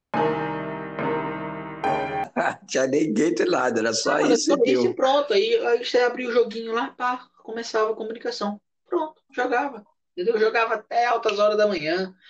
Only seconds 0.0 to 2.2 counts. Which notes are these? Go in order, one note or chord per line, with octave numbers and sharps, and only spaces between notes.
C2 C3 D#3 G#5
C2 C3 D#3
D#2 C#3 G#3 G5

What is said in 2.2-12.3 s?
tinha nem gate nada, era só não, isso. Só isso pronto. Aí, aí você abriu o joguinho lá, pá, começava a comunicação. Pronto. jogava. Entendeu? Eu jogava até altas horas da manhã.